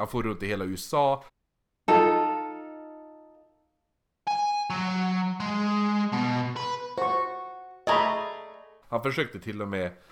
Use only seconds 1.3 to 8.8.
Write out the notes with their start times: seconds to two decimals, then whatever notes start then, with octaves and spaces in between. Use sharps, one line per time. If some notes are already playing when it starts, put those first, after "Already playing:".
1.88 D#4 F4 A4
4.27 G#5
4.70 F#3
5.40 G#3
6.12 B2
6.56 B4
6.98 F#4 C5 C#6
7.87 A3 G#4 D5 D#5 A#5 B5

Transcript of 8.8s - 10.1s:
Han försökte till och med